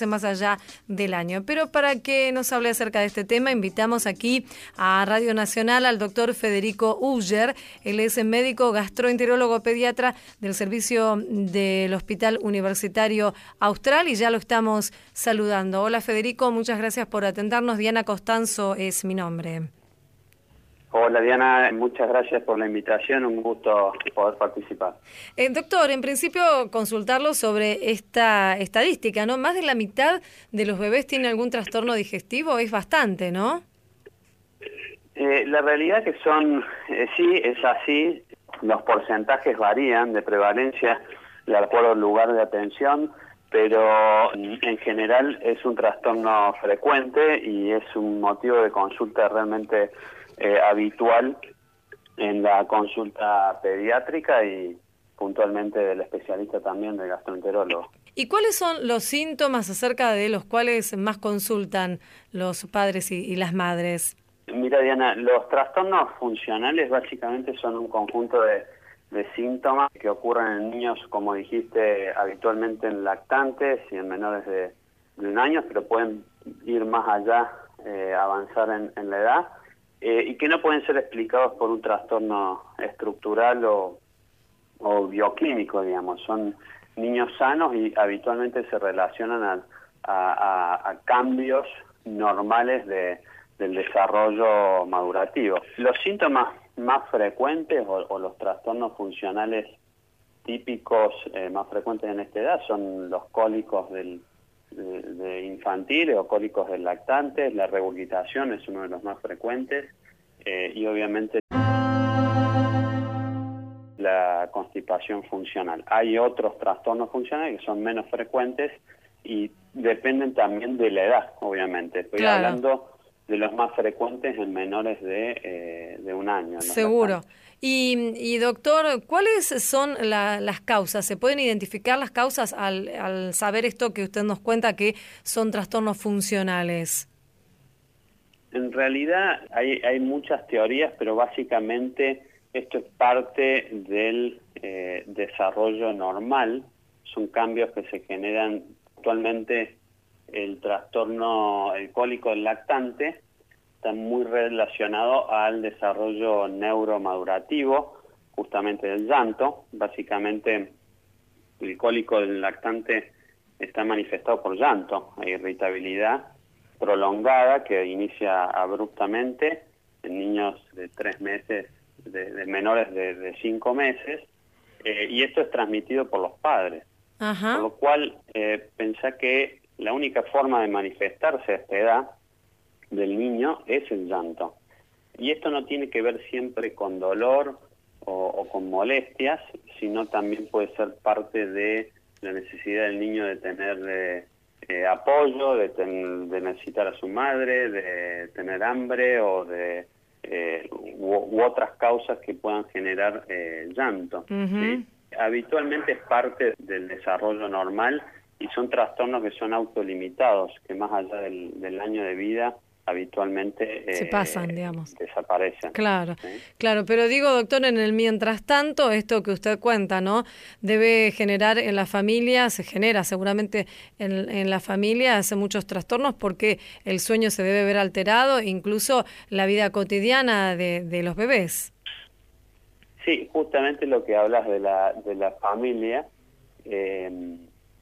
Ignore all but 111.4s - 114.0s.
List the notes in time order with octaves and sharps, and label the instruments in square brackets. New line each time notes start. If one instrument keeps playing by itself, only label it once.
[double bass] A2 C4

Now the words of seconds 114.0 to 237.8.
la constipación funcional. Hay otros trastornos funcionales que son menos frecuentes y dependen también de la edad, obviamente. Estoy Claro. hablando de los más frecuentes en menores de, eh, de un año. Seguro. Y, y, doctor, ¿cuáles son la- las causas? ¿Se pueden identificar las causas al, al saber esto que usted nos cuenta que son trastornos funcionales? En realidad hay, hay muchas teorías, pero básicamente esto es parte del eh, desarrollo normal. Son cambios que se generan actualmente. El trastorno el cólico del lactante está muy relacionado al desarrollo neuromadurativo, justamente del llanto. Básicamente el cólico del lactante está manifestado por llanto, hay irritabilidad prolongada que inicia abruptamente en niños de tres meses, de, de menores de, de cinco meses, eh, y esto es transmitido por los padres. Ajá. Por lo cual, eh, pensá que la única forma de manifestarse a esta edad del niño es el llanto. Y esto no tiene que ver siempre con dolor o, o con molestias, sino también puede ser parte de la necesidad del niño de tener eh, eh, apoyo, de, ten- de necesitar a su madre, de tener hambre o de eh, u, otras causas que puedan generar eh, llanto. Habitualmente es parte del desarrollo normal y son trastornos que son autolimitados, que más allá del año de vida habitualmente se eh, pasan, digamos. Desaparecen. Claro, claro, pero digo, doctor, en el mientras tanto, esto que usted cuenta, ¿no? Debe generar en la familia, se genera seguramente en, en la familia, hace muchos trastornos porque el sueño se debe ver alterado, incluso la vida cotidiana de, de los bebés. Sí, justamente lo que hablas de la, de la familia eh,